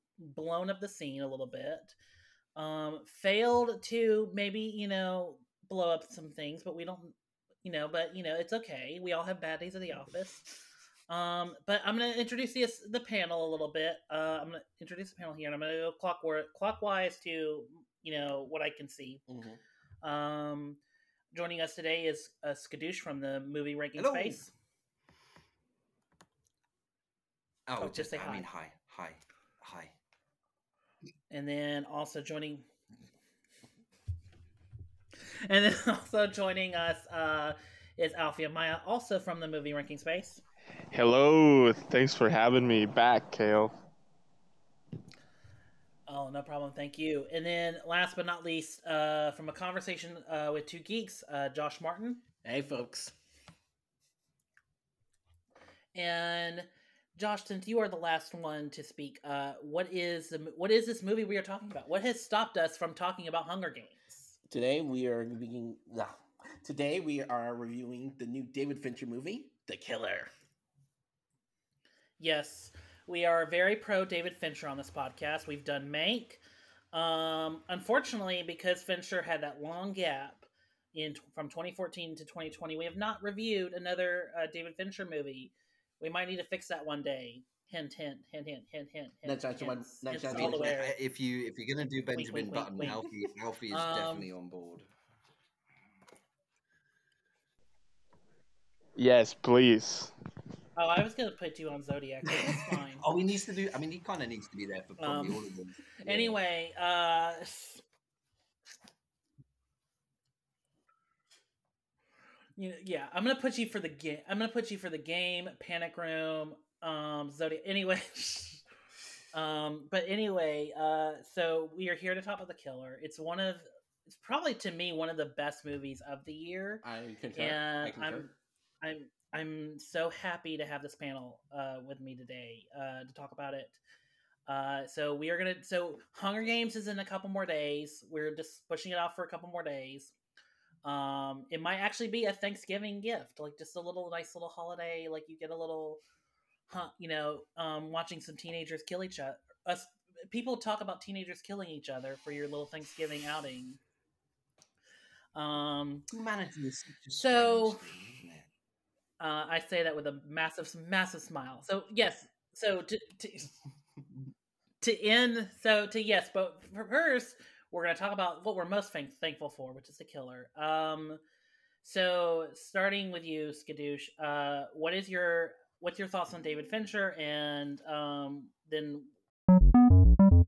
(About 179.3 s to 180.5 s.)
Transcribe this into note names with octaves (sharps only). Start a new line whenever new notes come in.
F#3
F#1
B3
F#2
A#1
G3
F2